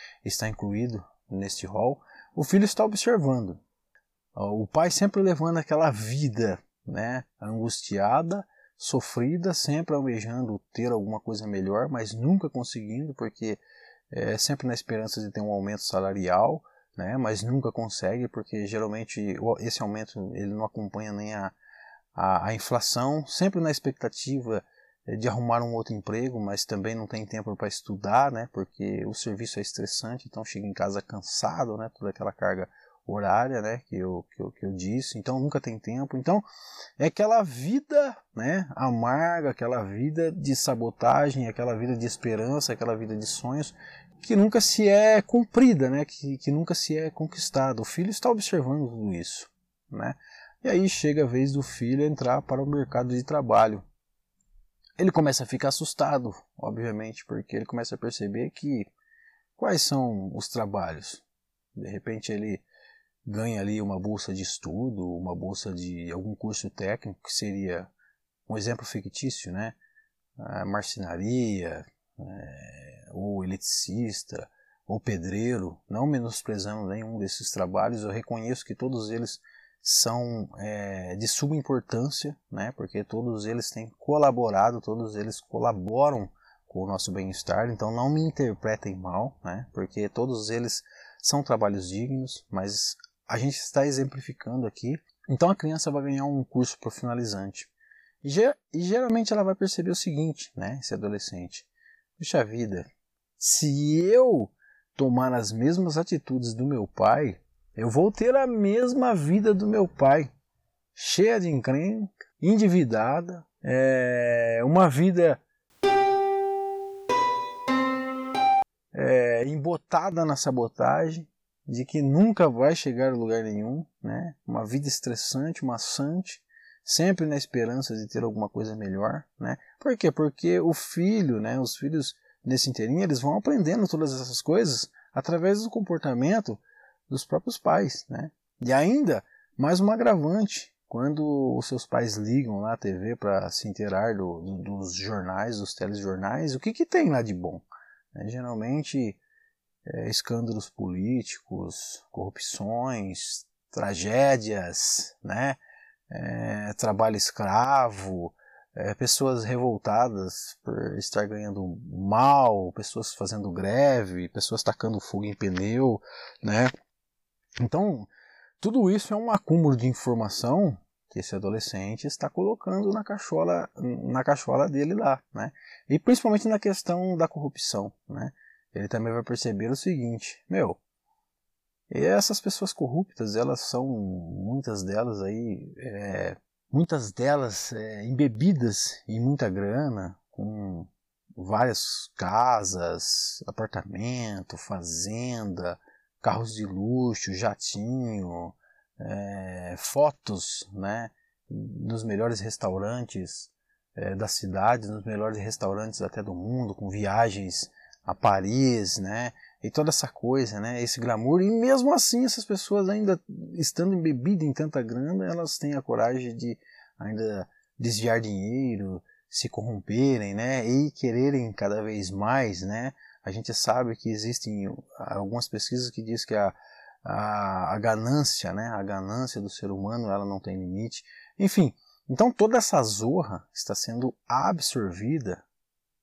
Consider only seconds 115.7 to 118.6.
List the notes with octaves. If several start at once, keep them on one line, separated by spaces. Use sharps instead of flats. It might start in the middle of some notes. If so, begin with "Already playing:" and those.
G4
B4
C4
G5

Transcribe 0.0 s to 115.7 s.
está incluído neste rol. O filho está observando. O pai sempre levando aquela vida, né? Angustiada, sofrida, sempre almejando ter alguma coisa melhor, mas nunca conseguindo, porque é sempre na esperança de ter um aumento salarial, né, mas nunca consegue, porque geralmente esse aumento ele não acompanha nem a, a, a inflação, sempre na expectativa de arrumar um outro emprego, mas também não tem tempo para estudar, né, porque o serviço é estressante, então chega em casa cansado, né, toda aquela carga horária, né, que eu, que eu, que eu disse, então nunca tem tempo. Então é aquela vida, né, amarga, aquela vida de sabotagem, aquela vida de esperança, aquela vida de sonhos que nunca se é cumprida, né, que, que nunca se é conquistada. O filho está observando tudo isso, né. E aí chega a vez do filho entrar para o mercado de trabalho. Ele começa a ficar assustado, obviamente, porque ele começa a perceber que quais são os trabalhos. De repente ele ganha ali uma bolsa de estudo, uma bolsa de algum curso técnico, que seria um exemplo fictício, né? A marcenaria, é, ou eletricista, ou pedreiro, não menosprezando nenhum desses trabalhos, eu reconheço que todos eles são é, de suma importância, né? Porque todos eles têm colaborado, todos eles colaboram com o nosso bem-estar, então não me interpretem mal, né? Porque todos eles são trabalhos dignos, mas a gente está exemplificando aqui. Então a criança vai ganhar um curso profissionalizante. E, e geralmente ela vai perceber o seguinte, né? Esse adolescente. Puxa vida, se eu tomar as mesmas atitudes do meu pai, eu vou ter a mesma vida do meu pai. Cheia de encrenca, endividada, é, uma vida